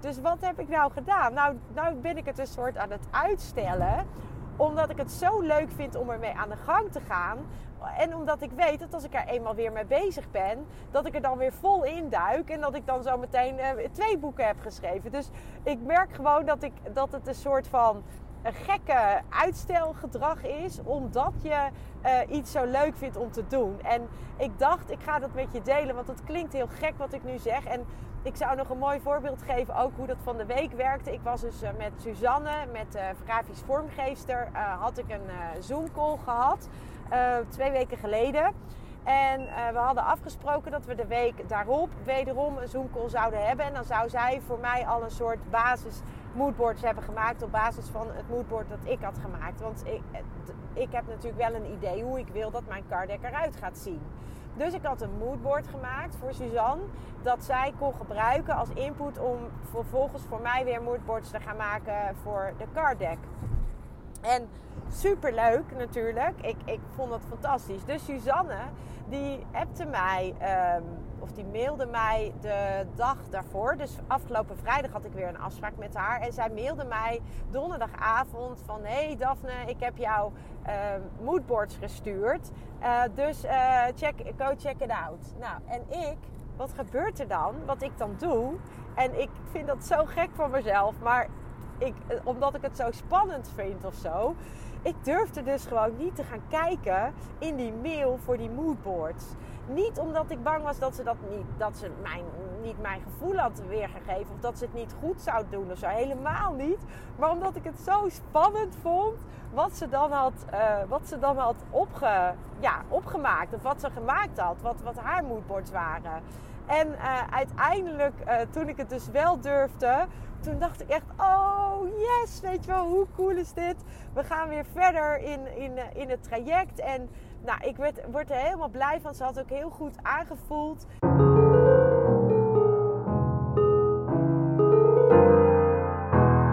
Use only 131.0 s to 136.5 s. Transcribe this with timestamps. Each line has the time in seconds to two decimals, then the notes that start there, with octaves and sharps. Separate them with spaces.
131.02 F#1 E2 C#3 F3
131.19 G#4
131.36 A4
131.53 B4
131.66 C5
131.79 C5
131.91 A#4
132.05 B1 A#2 G3
132.30 A4
132.55 G#4
133.06 F#1 E2 B2 G#3
133.57 G#4
134.08 C#2 C#3 E3
134.59 G#4
134.72 A4
134.85 A#4
134.97 B4
135.10 F2 D3 G3 C4 F4 A#4
136.12 E2 B2 G#3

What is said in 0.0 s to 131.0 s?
Dus wat heb ik nou gedaan? Nou, nou ben ik het een soort aan het uitstellen omdat ik het zo leuk vind om ermee aan de gang te gaan. En omdat ik weet dat als ik er eenmaal weer mee bezig ben, dat ik er dan weer vol in duik. En dat ik dan zo meteen uh, twee boeken heb geschreven. Dus ik merk gewoon dat, ik, dat het een soort van een gekke uitstelgedrag is, omdat je uh, iets zo leuk vindt om te doen. En ik dacht, ik ga dat met je delen, want het klinkt heel gek wat ik nu zeg. En ik zou nog een mooi voorbeeld geven, ook hoe dat van de week werkte. Ik was dus uh, met Suzanne, met uh, grafisch vormgeefster, had ik een Zoom call gehad, twee weken geleden. En we hadden afgesproken dat we de week daarop wederom een Zoom call zouden hebben. En dan zou zij voor mij al een soort basis moodboards hebben gemaakt op basis van het moodboard dat ik had gemaakt. Want ik, ik heb natuurlijk wel een idee hoe ik wil dat mijn card deck eruit gaat zien. Dus ik had een moodboard gemaakt voor Suzanne. Dat zij kon gebruiken als input om vervolgens voor mij weer moodboards te gaan maken voor de card deck. En super leuk natuurlijk. Ik, ik vond dat fantastisch. Dus Suzanne, die appte mij, um, of die mailde mij de dag daarvoor. Dus afgelopen vrijdag had ik weer een afspraak met haar. En zij mailde mij donderdagavond van... Hey Daphne, ik heb jou um, moodboards gestuurd. Uh, dus uh, check, go check it out. Nou, en ik... Wat gebeurt er dan? Wat ik dan doe. En ik vind dat zo gek van mezelf. Maar ik, omdat ik het zo spannend vind of zo. Ik durfde dus gewoon niet te gaan kijken in die mail voor die moodboards. Niet omdat ik bang was dat ze dat niet, dat ze mijn, niet mijn gevoel had weergegeven. Of dat ze het niet goed zou doen of zo. Helemaal niet. Maar omdat ik het zo spannend vond wat ze dan had, uh, wat ze dan had opge, ja, opgemaakt. Of wat ze gemaakt had. Wat, wat haar moodboards waren. En uh, uiteindelijk, uh, toen ik het dus wel durfde, toen dacht ik echt, oh yes, weet je wel, hoe cool is dit? We gaan weer verder in, in, in het traject. En nou, ik werd, word er helemaal blij van. Ze had ook heel goed aangevoeld.